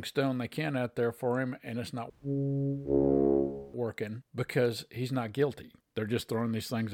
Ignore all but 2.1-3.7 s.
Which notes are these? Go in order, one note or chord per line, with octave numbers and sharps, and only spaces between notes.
C#3
C#2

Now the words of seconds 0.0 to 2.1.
stone they can out there for him, and it's not